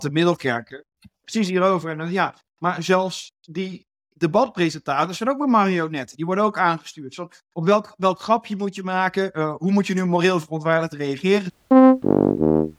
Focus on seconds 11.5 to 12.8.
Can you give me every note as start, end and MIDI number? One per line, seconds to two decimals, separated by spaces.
11.71 11.91 60
12.02 12.32 31
12.39 12.62 39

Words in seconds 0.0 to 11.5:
de Middelkerken. Precies hierover. En dan, ja, maar zelfs die debatpresentators zijn ook maar marionetten. Die worden ook aangestuurd. Zo, op welk, welk grapje moet je maken? Eh, hoe moet je nu moreel verontwaardigd reageren?